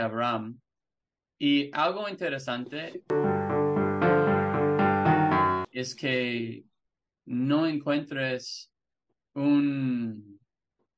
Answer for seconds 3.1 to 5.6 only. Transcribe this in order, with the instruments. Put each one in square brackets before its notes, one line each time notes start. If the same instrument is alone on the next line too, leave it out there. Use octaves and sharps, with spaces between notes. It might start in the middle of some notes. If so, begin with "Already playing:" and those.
Already playing: [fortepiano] D3 F#3 F#4
G2
D3
G2
D3 F3 F4
G2
D3
G2
D#3 F#3 F#4
F#2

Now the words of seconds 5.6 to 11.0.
es que no encuentres un